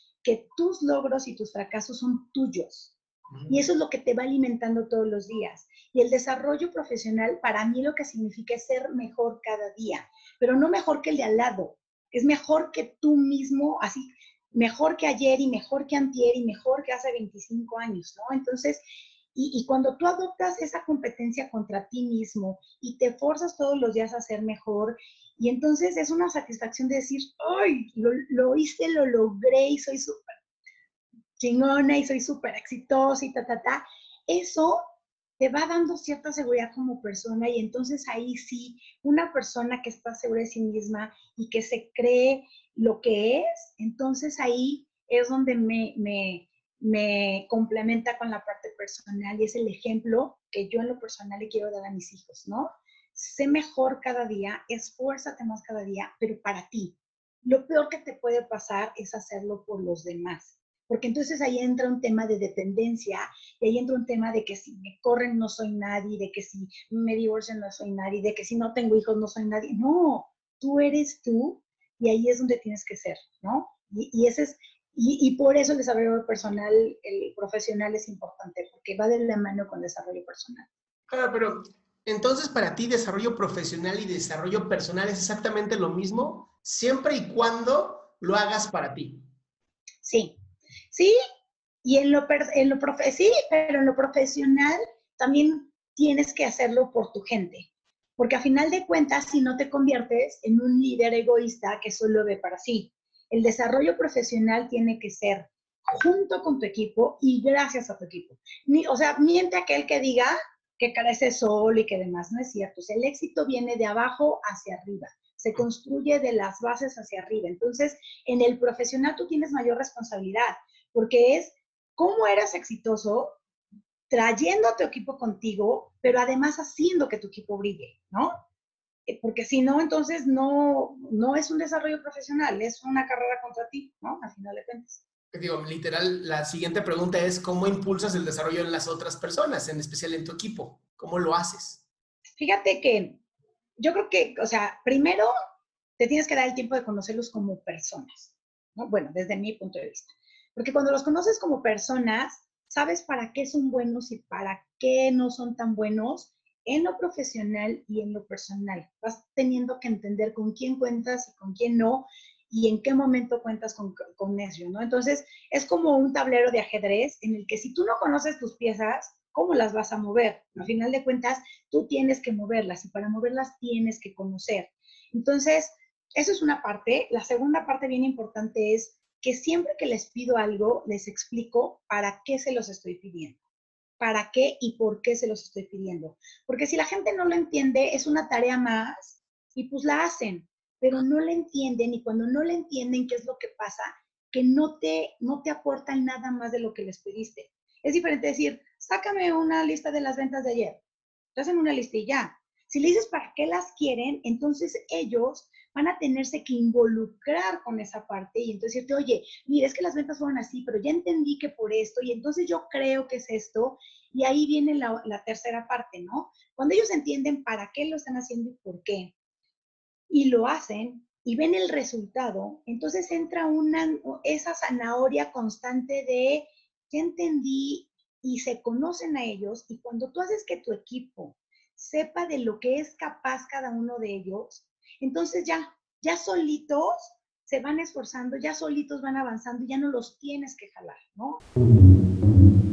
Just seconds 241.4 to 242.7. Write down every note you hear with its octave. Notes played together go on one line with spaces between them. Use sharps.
B2
A2
G#2
F#2
G#2
F#2
G#2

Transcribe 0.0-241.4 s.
Que tus logros y tus fracasos son tuyos. Y eso es lo que te va alimentando todos los días. Y el desarrollo profesional, para mí lo que significa es ser mejor cada día, pero no mejor que el de al lado, es mejor que tú mismo, así, mejor que ayer y mejor que antier y mejor que hace 25 años, ¿no? Entonces, y, y, cuando tú adoptas esa competencia contra ti mismo y te forzas todos los días a ser mejor, y entonces es una satisfacción de decir, ¡ay! Lo, lo hice, lo logré y soy súper chingona y soy súper exitosa y ta, ta, ta. Eso te va dando cierta seguridad como persona y entonces ahí sí, una persona que está segura de sí misma y que se cree lo que es, entonces ahí es donde me, me, me complementa con la parte personal y es el ejemplo que yo en lo personal le quiero dar a mis hijos, ¿no? Sé mejor cada día, esfuérzate más cada día, pero para ti. Lo peor que te puede pasar es hacerlo por los demás porque entonces ahí entra un tema de dependencia y ahí entra un tema de que si me corren no soy nadie, de que si me divorcian no soy nadie, de que si no tengo hijos no soy nadie. No, tú eres tú y ahí es donde tienes que ser, ¿no? Y, y ese es, y, y, por eso el desarrollo personal, el profesional es importante, porque va de la mano con el desarrollo personal. Claro, pero entonces para ti desarrollo profesional y desarrollo personal es exactamente lo mismo, siempre y cuando lo hagas para ti. Sí, Sí, y en lo, en lo profe sí, pero en lo profesional también tienes que hacerlo por tu gente. Porque a final de cuentas, si no te conviertes en un líder egoísta que solo ve para sí, el desarrollo profesional tiene que ser junto con tu equipo y gracias a tu equipo. Ni, o sea, miente aquel que diga que carece solo y que demás, no es cierto. el éxito viene de abajo hacia arriba, se construye de las bases hacia arriba. Entonces, en el profesional tú tienes mayor responsabilidad, porque es cómo eres exitoso trayendo a tu equipo contigo, pero además haciendo que tu equipo brille, ¿no? Eh, porque si no, entonces no, no es un desarrollo profesional, es una carrera contra ti, ¿no? Al final de cuentas. Digo, literal, la siguiente pregunta es, ¿cómo impulsas el desarrollo en las otras personas, en especial en tu equipo? ¿Cómo lo haces? Fíjate que yo creo que, o sea, primero te tienes que dar el tiempo de conocerlos como personas, ¿no? Bueno, desde mi punto de vista. Porque cuando los conoces como personas, sabes para qué son buenos y para qué no son tan buenos en lo profesional y en lo personal. Vas teniendo que entender con quién cuentas y con quién no y en qué momento cuentas con, con eso, ¿no? Entonces, es como un tablero de ajedrez en el que si tú no conoces tus piezas, ¿cómo las vas a mover? Al final de cuentas, tú tienes que moverlas y para moverlas tienes que conocer. Entonces, eso es una parte. La segunda parte bien importante es que siempre que les pido algo, les explico para qué se los estoy pidiendo, para qué y por qué se los estoy pidiendo. Porque si la gente no lo entiende, es una tarea más y pues la hacen, pero no la entienden y cuando no la entienden, ¿qué es lo que pasa? Que no te, no te aportan nada más de lo que les pediste. Es diferente decir, sácame una lista de las ventas de ayer. Te hacen una ya. Si le dices para qué las quieren, entonces ellos van a tenerse que involucrar con esa parte y entonces decirte, oye, mira, es que las ventas fueron así, pero ya entendí que por esto y entonces yo creo que es esto y ahí viene la, tercera parte, ¿no? Cuando ellos entienden para qué lo están haciendo y por qué y lo hacen y ven el resultado, entonces entra una, esa zanahoria constante de, ya entendí y se conocen a ellos y cuando tú haces que tu equipo sepa de lo que es capaz cada uno de ellos, entonces ya, ya solitos se van esforzando, ya solitos van avanzando, ya no los tienes que jalar, ¿no?